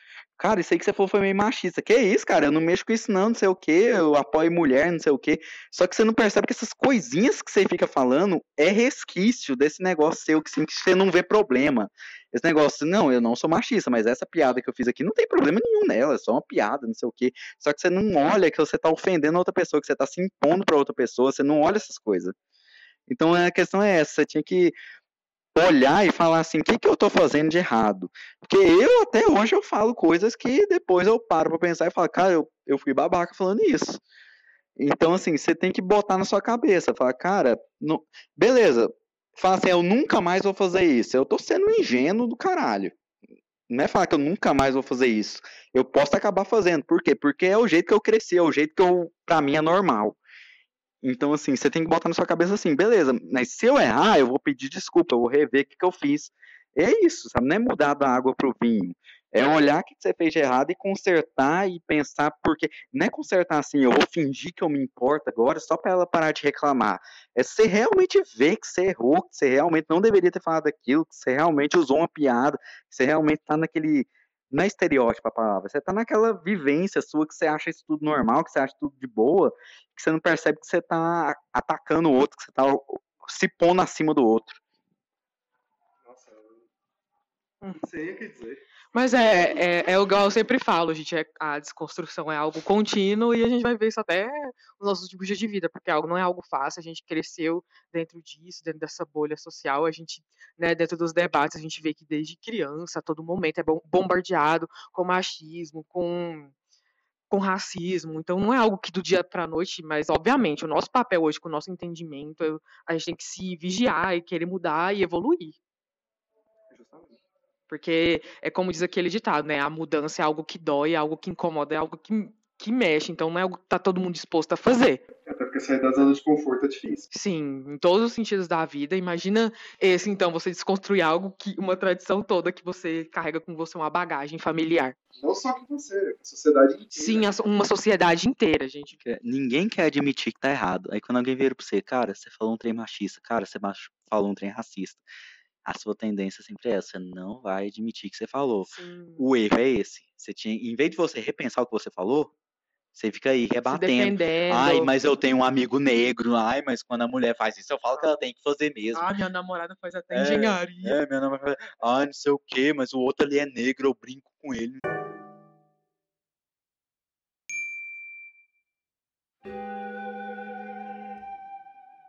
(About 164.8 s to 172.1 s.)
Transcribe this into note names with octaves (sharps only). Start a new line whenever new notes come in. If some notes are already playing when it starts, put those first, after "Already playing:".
D#3 E3 G#3 F#4 G4 D5
D7
G#3 G4 B4 G5